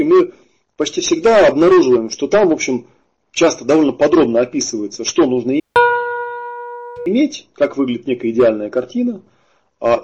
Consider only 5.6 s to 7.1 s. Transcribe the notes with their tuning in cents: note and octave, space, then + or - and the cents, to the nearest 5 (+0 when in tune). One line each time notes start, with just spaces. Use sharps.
B4 -45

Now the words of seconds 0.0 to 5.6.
мы почти всегда обнаруживаем, что там, в общем, часто довольно подробно описывается, что нужно